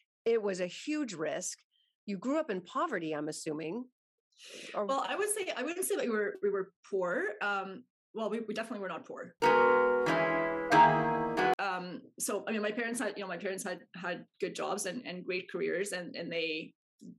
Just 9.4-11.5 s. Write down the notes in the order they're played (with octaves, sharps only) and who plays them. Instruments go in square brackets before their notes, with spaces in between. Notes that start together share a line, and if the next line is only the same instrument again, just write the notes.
[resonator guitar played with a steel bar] G#3 B3 F#4 A#4
E3 G#3 C#4 E4
E2 D#3 A#3 E4 G#4
E3 G#3 B3 F#4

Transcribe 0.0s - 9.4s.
It was a huge risk. You grew up in poverty, I'm assuming. Or- well, I would say I wouldn't say that we were we were poor. Um, well, we, we definitely were not poor.